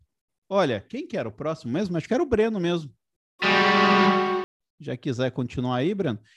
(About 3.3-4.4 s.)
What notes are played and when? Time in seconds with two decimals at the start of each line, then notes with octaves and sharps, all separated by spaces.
3.44 G3 G#3 F#4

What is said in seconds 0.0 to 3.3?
Olha, quem que era o próximo mesmo? Acho que era o Breno mesmo.